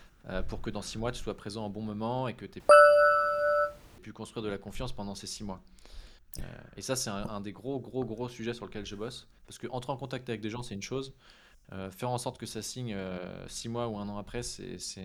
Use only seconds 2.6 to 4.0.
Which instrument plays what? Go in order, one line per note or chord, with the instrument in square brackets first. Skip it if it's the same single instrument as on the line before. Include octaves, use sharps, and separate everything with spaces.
[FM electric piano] D5 E6 F#6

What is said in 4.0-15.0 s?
pu construire de la confiance pendant ces six mois? Euh, et ça, c'est un, un des gros, gros, gros sujets sur lequel je bosse. Parce que entrer en contact avec des gens, c'est une chose. Euh, faire en sorte que ça signe euh, six mois ou un an après, c'est,